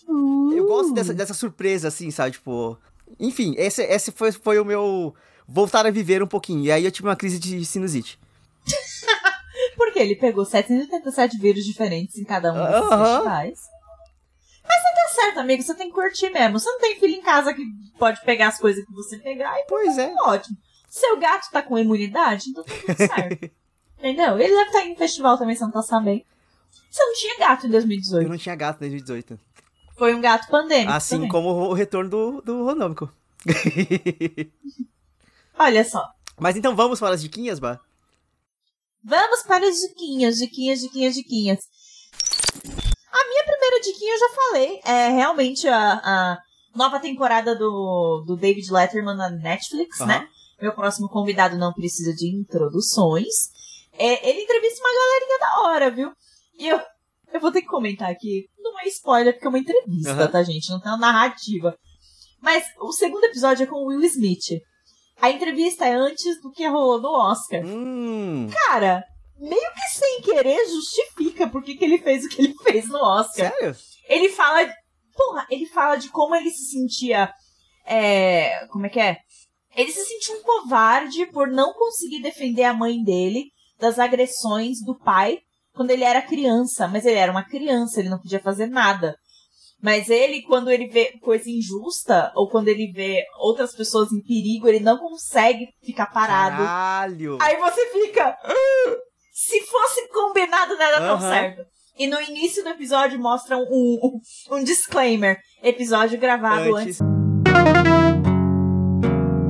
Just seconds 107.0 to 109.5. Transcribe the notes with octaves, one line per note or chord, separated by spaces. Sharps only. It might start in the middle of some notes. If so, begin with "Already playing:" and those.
Already playing: G#2 D#3 G3
F2 D3 F#3 A#3 F#4
F4
D#4
F4
E4
F#2 C#3 F#3
E2 C#3 F#3 A#3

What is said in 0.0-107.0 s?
Uh. Eu gosto dessa, dessa surpresa, assim, sabe? Tipo. Enfim, esse, esse foi, foi o meu. Voltar a viver um pouquinho. E aí eu tive uma crise de sinusite. Porque ele pegou 787 vírus diferentes em cada um desses uh -huh. festivais. Tá certo, amigo. Você tem que curtir mesmo. Você não tem filho em casa que pode pegar as coisas que você pegar e pois é. ótimo. Seu gato tá com imunidade, então tá tudo certo. Entendeu? Ele deve estar em festival também, você não tá sabendo. Você não tinha gato em 2018. Eu não tinha gato em 2018. Foi um gato pandêmico. Assim também. como o retorno do, do Ronômico. Olha só. Mas então vamos para as diquinhas, Bah? Vamos para as diquinhas, diquinhas, diquinhas, diquinhas. A minha primeira diquinha eu já falei. É realmente a, a nova temporada do, do David Letterman na Netflix, uhum. né? Meu próximo convidado não precisa de introduções. É, ele entrevista uma galerinha da hora, viu? E eu, eu vou ter que comentar aqui. Não é spoiler, porque é uma entrevista, uhum. tá, gente? Não tem uma narrativa. Mas o segundo episódio é com o Will Smith. A entrevista é antes do que rolou no Oscar. Hum. Cara, meio que sem querer justifica por que ele fez o que ele fez no Oscar. Sério? Ele fala. Porra, ele fala de como ele se sentia. É. Como é que é? Ele se sentia um covarde por não conseguir defender a mãe dele das agressões do pai quando ele era criança. Mas ele era uma criança, ele não podia fazer nada. Mas ele, quando ele vê coisa injusta, ou quando ele vê outras pessoas em perigo, ele não consegue ficar parado. Caralho! Aí você fica. Ah! Se fosse combinado, não era uhum. tão certo. E no início do episódio mostram um, um, um disclaimer. Episódio gravado antes, Antes.